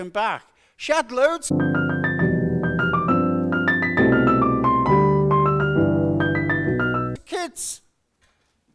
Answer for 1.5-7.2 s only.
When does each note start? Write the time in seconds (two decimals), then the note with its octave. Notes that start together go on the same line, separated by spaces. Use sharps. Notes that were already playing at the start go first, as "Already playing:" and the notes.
Already playing: G2 D3 F3 C4
1.60 G6
1.75 F6
1.89 G6
2.04 A6
2.19 F1 E2 B2 G3 B3 A6
2.63 G6
2.79 F6
2.93 D6
3.08 G2 F3 C4 E6
3.52 F6
3.68 A6
3.82 B6
3.97 C2 B2 A3 C4 A6
4.12 F6
4.27 E6
4.42 D6
4.64 C6
4.86 D2 D3 G3 B5
5.31 C6
5.46 E6
5.60 F6
5.75 G1 G2 E3
6.20 G6
6.35 B6
6.50 A6
6.64 B1 B2 B3
6.80 F6
6.94 E6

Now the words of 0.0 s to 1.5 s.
him back, she had loads